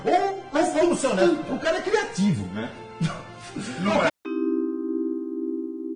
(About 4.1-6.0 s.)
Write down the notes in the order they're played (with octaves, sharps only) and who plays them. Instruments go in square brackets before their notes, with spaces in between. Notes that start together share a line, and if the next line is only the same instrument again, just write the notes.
[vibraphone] C4 D#4 E4 G4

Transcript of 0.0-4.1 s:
Ou, mas ser honestos, o cara é criativo, né? Não Não, é.